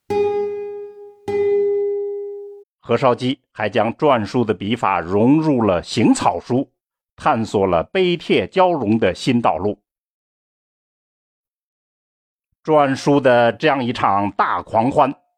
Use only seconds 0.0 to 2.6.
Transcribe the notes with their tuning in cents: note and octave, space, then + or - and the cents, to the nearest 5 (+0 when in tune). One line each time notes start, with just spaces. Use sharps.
G#4 -25
G#4 -45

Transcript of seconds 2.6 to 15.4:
何绍基还将篆书的笔法融入了行草书。探索了碑帖交融的新道路。篆书的这样一场大狂欢